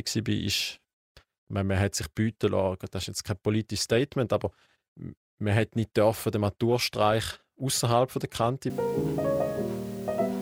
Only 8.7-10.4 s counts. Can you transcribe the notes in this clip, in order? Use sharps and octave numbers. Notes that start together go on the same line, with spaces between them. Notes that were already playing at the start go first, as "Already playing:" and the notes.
Already playing: C#3 G3 B3
A#4
D#2 C#3 E3 G#3
D#5
C#5
D#5
A#2 G3 A#3
D#5
G3 B3 E5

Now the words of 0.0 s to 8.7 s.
war, ist, man, man hat sich bieten lassen, das ist jetzt kein politisches Statement, aber man hat nicht dürfen den Maturstreich außerhalb der Kante